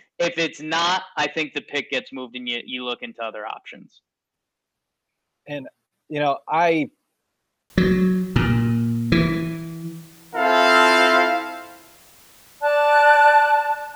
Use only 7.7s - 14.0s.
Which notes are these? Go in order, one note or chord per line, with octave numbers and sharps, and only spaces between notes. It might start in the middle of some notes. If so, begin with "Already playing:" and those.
F#3
A#2
E3
C4 E4 F4 A4 F5
D5 A5 F#6